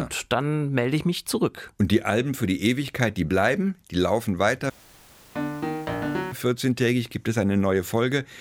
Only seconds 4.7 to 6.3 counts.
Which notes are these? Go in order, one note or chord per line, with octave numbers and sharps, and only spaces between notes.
D3
D#3
A#1
D3
F#3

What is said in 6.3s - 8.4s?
14-tägig gibt es eine neue Folge.